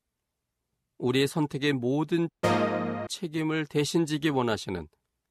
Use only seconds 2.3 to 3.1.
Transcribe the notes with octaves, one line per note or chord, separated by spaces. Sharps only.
G#2 F3 A#3 D#5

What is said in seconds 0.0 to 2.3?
우리의 선택의 모든